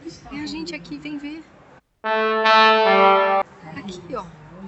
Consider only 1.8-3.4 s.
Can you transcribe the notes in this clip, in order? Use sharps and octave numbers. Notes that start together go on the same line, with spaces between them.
A3
A3
G3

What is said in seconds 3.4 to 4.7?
Aqui, ó.